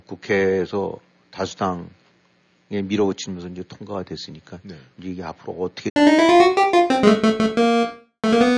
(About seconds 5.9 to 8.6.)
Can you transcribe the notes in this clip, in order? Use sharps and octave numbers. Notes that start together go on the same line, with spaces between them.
D4
D#4
E4
F4
F#4
G4
F4
C4
G#3
A3
A3
A3
A#3
A3
A#3
B3